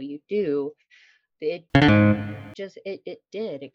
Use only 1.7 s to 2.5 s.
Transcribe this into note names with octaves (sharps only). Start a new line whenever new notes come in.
C#3
D3
G#2